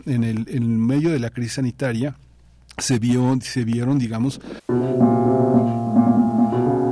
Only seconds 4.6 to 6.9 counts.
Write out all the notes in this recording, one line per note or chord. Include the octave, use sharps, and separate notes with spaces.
B2
C3
B2
A#2
B2
C3
B2
A#2
A2
A#2
A#2
A#2
A2
A#2
B2
C#3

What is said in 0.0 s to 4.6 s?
en el en medio de la crisis sanitaria se vio se vieron digamos